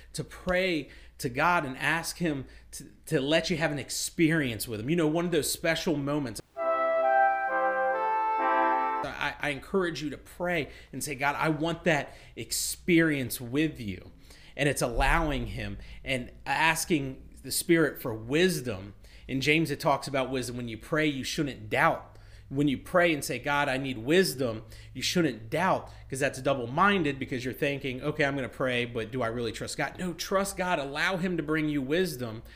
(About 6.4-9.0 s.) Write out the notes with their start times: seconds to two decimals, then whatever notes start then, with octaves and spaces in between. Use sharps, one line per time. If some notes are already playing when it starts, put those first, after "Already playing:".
6.57 C4 E4 G4 E5
7.02 G5
7.47 G3 E4 G4 C5
7.92 A4
8.38 C4 E4 G4